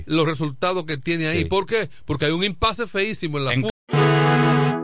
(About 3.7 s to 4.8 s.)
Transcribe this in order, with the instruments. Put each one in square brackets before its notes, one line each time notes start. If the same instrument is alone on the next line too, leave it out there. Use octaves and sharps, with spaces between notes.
[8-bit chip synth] D3 [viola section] E3 B3 G#4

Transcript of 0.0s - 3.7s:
Los resultados que tiene ahí. Sí. ¿Por qué? Porque hay un impasse feísimo en la en FUPU.